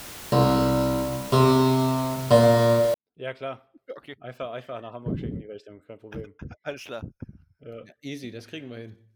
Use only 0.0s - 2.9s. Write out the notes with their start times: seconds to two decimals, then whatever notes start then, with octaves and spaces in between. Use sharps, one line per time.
0.32 C2
1.32 C3
2.31 A#2